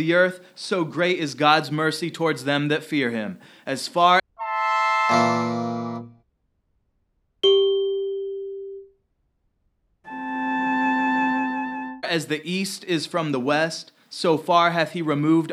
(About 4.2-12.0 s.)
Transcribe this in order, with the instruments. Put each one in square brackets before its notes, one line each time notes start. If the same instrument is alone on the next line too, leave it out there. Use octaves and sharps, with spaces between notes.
[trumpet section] E5 A5 C6
[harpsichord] A#2 E3 A#3
[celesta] G4 G7
[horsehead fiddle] C4 A5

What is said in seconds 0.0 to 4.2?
the earth, so great is God's mercy towards them that fear him. As far